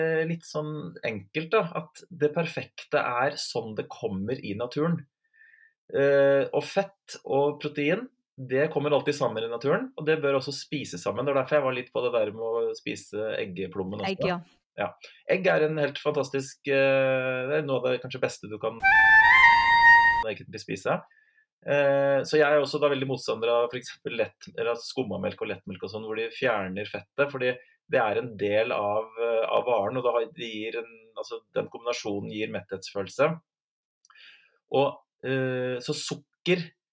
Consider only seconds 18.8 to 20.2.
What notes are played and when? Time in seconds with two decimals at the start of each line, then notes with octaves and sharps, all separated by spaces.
18.84 G5
18.92 A5
19.23 A#5
19.33 C6
19.43 A#5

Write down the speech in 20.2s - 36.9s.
egentlig spise. Eh, så jeg er også da veldig motstander av f.eks. skummamelk og lettmelk og sånn, hvor de fjerner fettet. fordi det er en del av, eh, av varen, og en, altså, den kombinasjonen gir metthetsfølelse. Og, så sukker